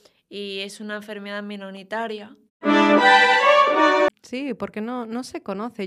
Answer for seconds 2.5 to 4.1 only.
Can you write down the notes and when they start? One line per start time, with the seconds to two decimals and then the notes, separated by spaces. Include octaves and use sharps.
2.66 G#3 D4 E4 D5
2.99 B4 G5 A5 B5
3.41 C#5 D5
3.73 D#4 F#4 D5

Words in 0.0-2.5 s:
Y es una enfermedad minoritaria.